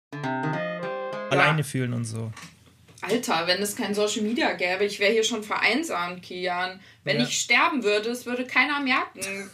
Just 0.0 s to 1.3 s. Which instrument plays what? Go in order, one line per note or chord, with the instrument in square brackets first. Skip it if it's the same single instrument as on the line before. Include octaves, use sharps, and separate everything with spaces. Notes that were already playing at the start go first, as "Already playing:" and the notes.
[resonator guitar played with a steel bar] D3
C3
D#3
[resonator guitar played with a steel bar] F3 [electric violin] D#5
[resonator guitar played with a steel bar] G3 [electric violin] C5
[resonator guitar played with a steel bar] G#3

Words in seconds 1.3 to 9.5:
alleine fühlen und so. Alter, wenn es kein Social Media gäbe, ich wäre hier schon vereinsamt, Kian. Wenn ja. ich sterben würde, es würde keiner merken.